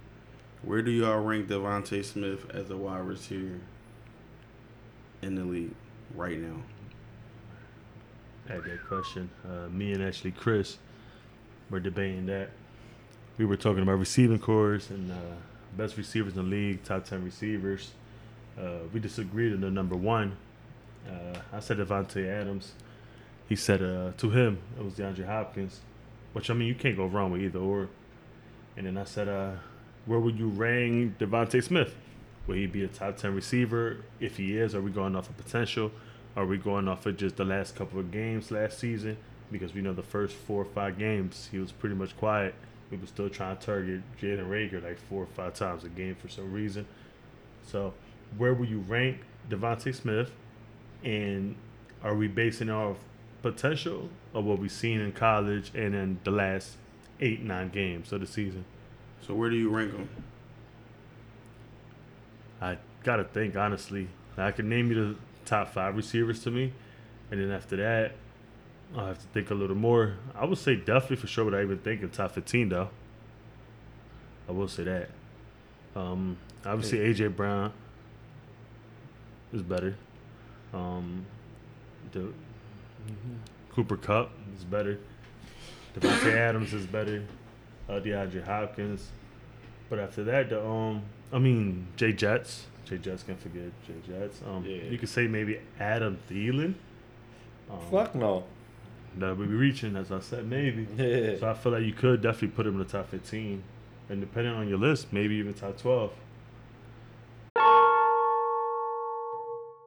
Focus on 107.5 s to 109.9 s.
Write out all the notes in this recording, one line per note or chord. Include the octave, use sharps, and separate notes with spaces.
A#4 A5 C#6